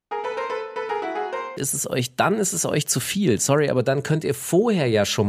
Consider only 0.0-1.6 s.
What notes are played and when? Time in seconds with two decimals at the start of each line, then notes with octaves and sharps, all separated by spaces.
0.11 G#4 A#4
0.24 A4 B4
0.37 A#4 C5
0.50 A4 B4
0.76 A4 B4
0.89 G#4 A#4
1.02 E4 F#4
1.15 F#4 G#4
1.33 A#4 C5